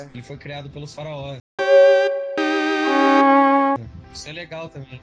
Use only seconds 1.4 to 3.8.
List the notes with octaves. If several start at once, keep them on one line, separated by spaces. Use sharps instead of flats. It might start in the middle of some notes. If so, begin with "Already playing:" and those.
G4 C#5
D#4 G4
C#4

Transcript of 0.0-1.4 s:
isso. Ele foi criado pelos faraós.